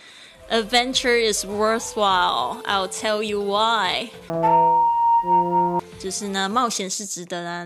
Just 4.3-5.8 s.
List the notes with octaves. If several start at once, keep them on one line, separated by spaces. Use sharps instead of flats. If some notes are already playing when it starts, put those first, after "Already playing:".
Already playing: E3
A5
A#5
F3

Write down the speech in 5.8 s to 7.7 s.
就是呢，冒险是值得的。